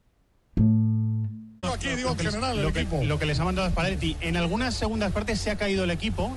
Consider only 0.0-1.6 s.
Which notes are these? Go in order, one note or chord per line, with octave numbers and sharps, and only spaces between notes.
A2